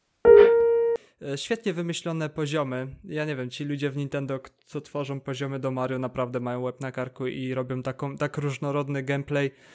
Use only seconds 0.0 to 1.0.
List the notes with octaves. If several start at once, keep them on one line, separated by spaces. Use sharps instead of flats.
G#4 A#4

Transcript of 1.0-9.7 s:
e, świetnie wymyślone poziomy. Ja nie wiem, ci ludzie w Nintendo, co tworzą poziomy do Mario, naprawdę mają łeb na karku i robią taką, tak różnorodny gameplay,